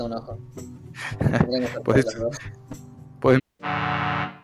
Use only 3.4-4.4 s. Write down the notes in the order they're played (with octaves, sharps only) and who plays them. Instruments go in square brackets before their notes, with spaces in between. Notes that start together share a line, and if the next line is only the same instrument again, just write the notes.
[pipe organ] F#2 A#2 D3